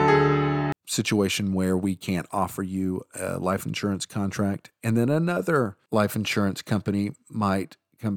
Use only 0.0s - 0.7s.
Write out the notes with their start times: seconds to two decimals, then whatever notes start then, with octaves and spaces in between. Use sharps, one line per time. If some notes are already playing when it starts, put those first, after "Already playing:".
Already playing: D2 D3 F#3 A4
0.08 G#4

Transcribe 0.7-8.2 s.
situation where we can't offer you a life insurance contract. And then another life insurance company might come